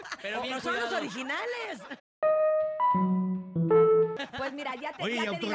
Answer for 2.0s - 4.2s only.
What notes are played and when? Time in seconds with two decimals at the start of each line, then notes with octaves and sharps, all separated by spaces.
2.23 D#5
2.80 B5
2.95 F#3
3.56 E3
3.71 A4